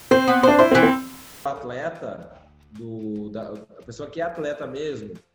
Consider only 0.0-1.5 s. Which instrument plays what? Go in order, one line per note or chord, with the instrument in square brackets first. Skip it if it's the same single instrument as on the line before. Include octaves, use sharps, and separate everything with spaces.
[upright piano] C4 [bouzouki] C5
[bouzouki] B3
[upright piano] D4 [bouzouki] C5
[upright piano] E4 [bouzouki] C5
[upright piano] C4
[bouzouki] E3
[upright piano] C4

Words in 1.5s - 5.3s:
atleta do, da pessoa que é atleta mesmo